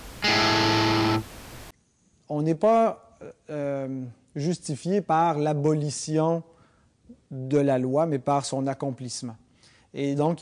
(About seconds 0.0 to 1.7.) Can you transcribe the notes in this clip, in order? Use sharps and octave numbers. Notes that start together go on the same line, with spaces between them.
A2 G#3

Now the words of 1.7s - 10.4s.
on n'est pas euh, justifié par l'abolition de la loi, mais par son accomplissement. Et donc,